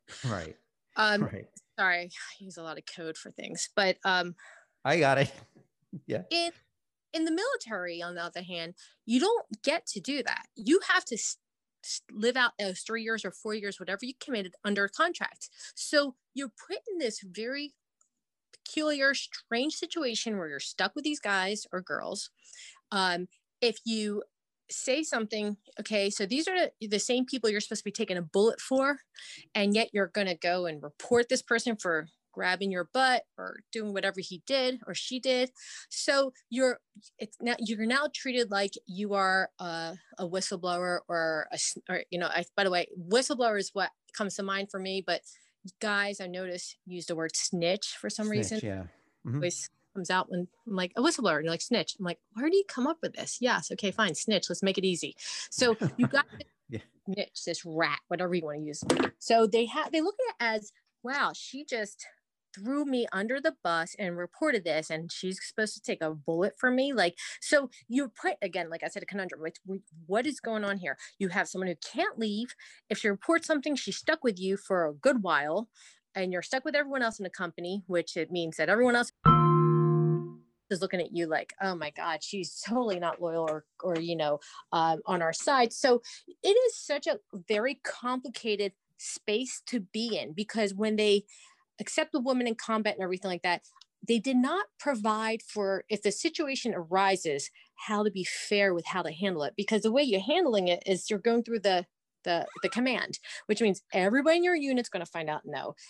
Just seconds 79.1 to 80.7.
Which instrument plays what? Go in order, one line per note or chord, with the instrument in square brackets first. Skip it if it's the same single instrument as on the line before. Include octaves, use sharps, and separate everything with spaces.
[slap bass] D#3 A#3 [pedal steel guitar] F4 C6 E6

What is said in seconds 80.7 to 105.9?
is looking at you like, oh my God, she's totally not loyal or, or you know, um, on our side. So it is such a very complicated space to be in because when they accept the woman in combat and everything like that, they did not provide for if the situation arises how to be fair with how to handle it. Because the way you're handling it is you're going through the the the command which means everybody in your unit's going to find out no.